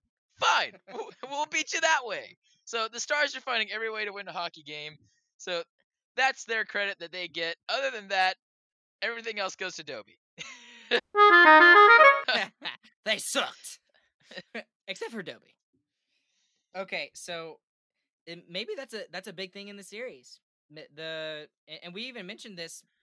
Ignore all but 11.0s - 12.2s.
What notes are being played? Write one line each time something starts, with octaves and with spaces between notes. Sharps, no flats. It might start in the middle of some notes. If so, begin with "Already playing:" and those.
G#4
F4
D#4
F4
G#4
A#4
D#5
C#5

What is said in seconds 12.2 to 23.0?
they sucked, except for Dobie. Okay, so it, maybe that's a that's a big thing in the series. The and we even mentioned this